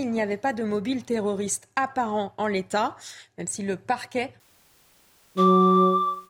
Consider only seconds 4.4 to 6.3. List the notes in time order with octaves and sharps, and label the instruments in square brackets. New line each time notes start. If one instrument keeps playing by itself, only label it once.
[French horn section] F#3 [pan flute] D6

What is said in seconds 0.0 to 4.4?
il n'y avait pas de mobile terroriste apparent en l'état, même si le parquet